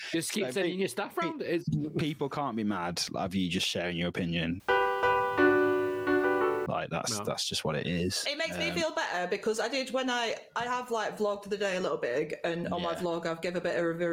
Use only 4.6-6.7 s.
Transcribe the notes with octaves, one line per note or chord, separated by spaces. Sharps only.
G4 B4
G4 B4
D4 F#4
D4 F#4
G4 B4
F#4 A4